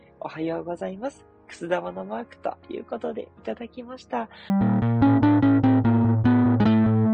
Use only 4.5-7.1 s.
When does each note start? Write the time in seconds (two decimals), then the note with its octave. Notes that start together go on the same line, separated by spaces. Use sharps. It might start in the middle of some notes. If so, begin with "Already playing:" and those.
Already playing: G3
4.61 A#2
4.82 A#2
5.01 A2 C#4
5.22 A2 D4
5.42 A2 C#4
5.63 A2 C4
5.84 A2 A#3
6.04 A2
6.24 A2 B3
6.45 A2
6.60 G#3
6.65 A2 A3
6.86 A2